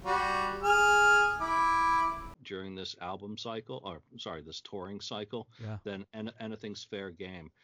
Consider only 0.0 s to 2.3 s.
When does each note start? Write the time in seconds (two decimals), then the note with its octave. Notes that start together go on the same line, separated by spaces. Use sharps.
0.04 G3 F#4
0.63 G#4 F6
1.41 E4 D6